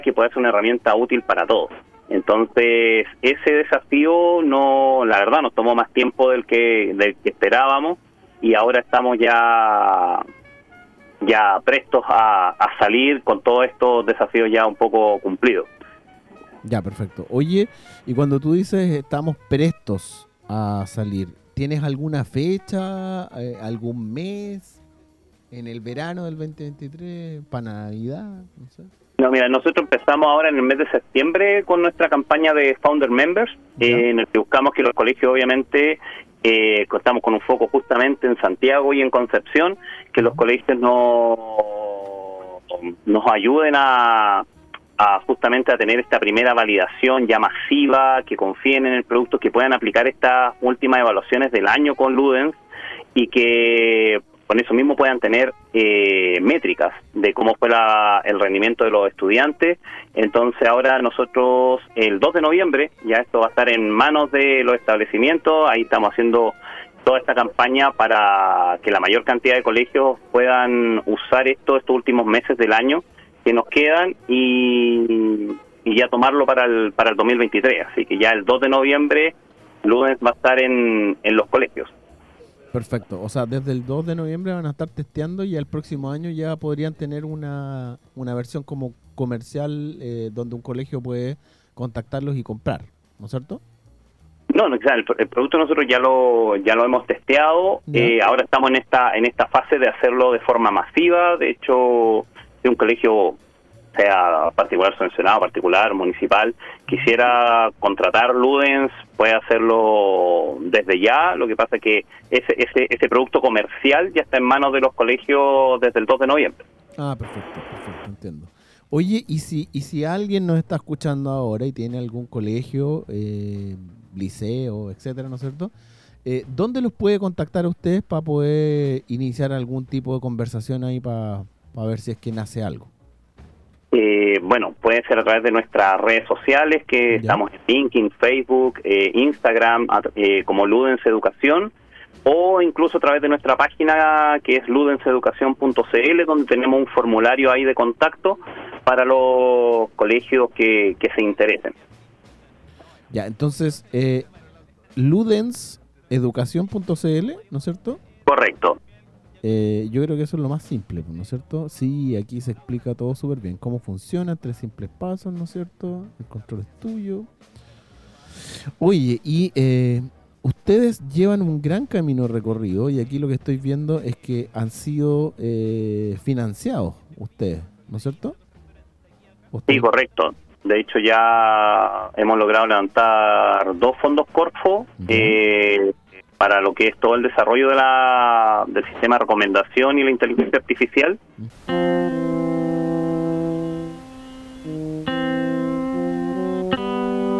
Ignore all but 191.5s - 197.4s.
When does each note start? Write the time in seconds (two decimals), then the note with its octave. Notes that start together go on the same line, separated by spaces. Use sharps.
191.69 F3 C4
192.12 E3
194.65 D#3
195.08 E3 C4
195.93 F3
196.35 F#3
196.73 C4
196.77 G3 B3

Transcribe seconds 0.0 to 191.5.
que pueda ser una herramienta útil para todos. Entonces, ese desafío no, la verdad, nos tomó más tiempo del que, del que esperábamos y ahora estamos ya ya prestos a, salir con todos estos desafíos ya un poco cumplidos. Ya, perfecto. Oye, y cuando tú dices estamos prestos a salir, ¿tienes alguna fecha, eh, algún mes, en el verano del 2023, para Navidad? No sé. No, mira, nosotros empezamos ahora en el mes de septiembre con nuestra campaña de Founder Members, eh, en el que buscamos que los colegios obviamente eh, estamos con un foco justamente en Santiago y en Concepción, que los colegios no, nos ayuden a, justamente a tener esta primera validación ya masiva, que confíen en el producto, que puedan aplicar estas últimas evaluaciones del año con Ludens y que con eso mismo puedan tener eh, métricas de cómo fue el rendimiento de los estudiantes. Entonces ahora nosotros el 2 de noviembre, ya esto va a estar en manos de los establecimientos, ahí estamos haciendo toda esta campaña para que la mayor cantidad de colegios puedan usar esto estos últimos meses del año que nos quedan y, y ya tomarlo para el, para el 2023. Así que ya el 2 de noviembre, lunes va a estar en, en los colegios. Perfecto. O sea, desde el 2 de noviembre van a estar testeando y el próximo año ya podrían tener una, una versión como comercial eh, donde un colegio puede contactarlos y comprar, ¿no es cierto? No, no, el, el producto nosotros ya lo ya lo hemos testeado. Eh, ahora estamos en esta en esta fase de hacerlo de forma masiva. De hecho, de un colegio sea particular subvencionado, particular, municipal, quisiera contratar Ludens, puede hacerlo desde ya. Lo que pasa es que ese, ese, ese producto comercial ya está en manos de los colegios desde el 2 de noviembre. Ah, perfecto, perfecto, entiendo. Oye, ¿y si, y si alguien nos está escuchando ahora y tiene algún colegio, eh, liceo, etcétera, ¿no es cierto? Eh, ¿Dónde los puede contactar a ustedes para poder iniciar algún tipo de conversación ahí para ver si es que nace algo? Eh, bueno, puede ser a través de nuestras redes sociales, que estamos en LinkedIn, Facebook, eh, Instagram, eh, como Ludens Educación, o incluso a través de nuestra página que es ludenseducación.cl, donde tenemos un formulario ahí de contacto para los colegios que, que se interesen. Ya, entonces, eh, ludenseducación.cl, ¿no es cierto? Correcto. Eh, yo creo que eso es lo más simple, ¿no es cierto? Sí, aquí se explica todo súper bien. Cómo funciona, tres simples pasos, ¿no es cierto? El control es tuyo. Oye, y eh, ustedes llevan un gran camino recorrido y aquí lo que estoy viendo es que han sido eh, financiados ustedes, ¿no es cierto? Sí, correcto. De hecho, ya hemos logrado levantar dos fondos Corfo para lo que es todo el desarrollo de la, del sistema de recomendación y la inteligencia artificial.